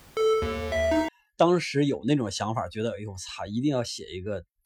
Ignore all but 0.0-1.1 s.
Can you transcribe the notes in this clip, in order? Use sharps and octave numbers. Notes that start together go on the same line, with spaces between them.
A4
D#2
E5
D#4